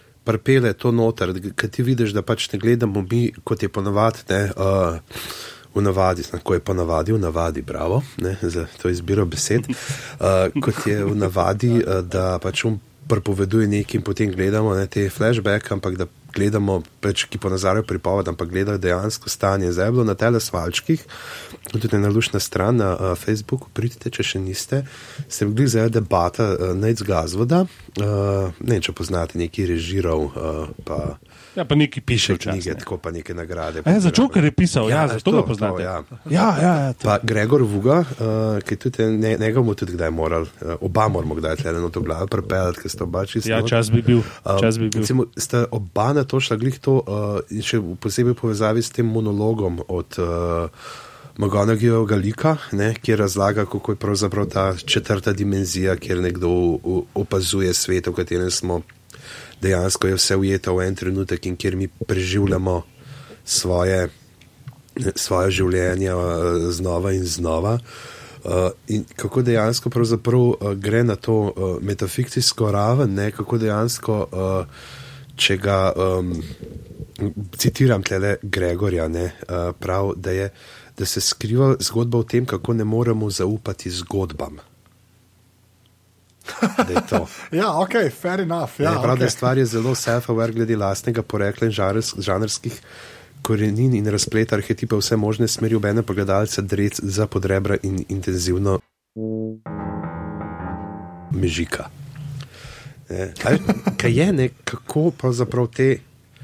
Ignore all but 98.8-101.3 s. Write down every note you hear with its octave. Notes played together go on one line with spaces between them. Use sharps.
A2
E2 G#2
F2
F2
E2
F2 G#2
E2
F#2
F2 G#2